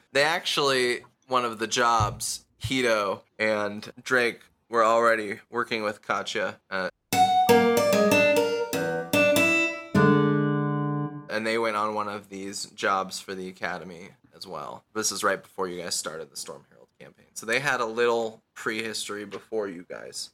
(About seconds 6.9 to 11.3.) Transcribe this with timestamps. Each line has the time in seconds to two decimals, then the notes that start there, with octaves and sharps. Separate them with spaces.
7.13 F#5
7.49 A#3
7.77 D5
7.93 G#3
8.11 D4
8.36 A#4
8.73 E2
9.13 D4
9.36 E4
9.94 D3 G#3 D4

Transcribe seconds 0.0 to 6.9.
They actually one of the jobs, Hito and Drake were already working with Katya, uh,